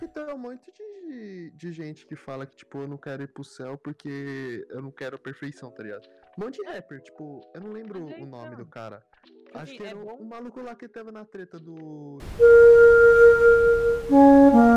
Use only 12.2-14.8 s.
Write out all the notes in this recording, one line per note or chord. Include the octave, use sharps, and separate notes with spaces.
A#4
C#4
A#3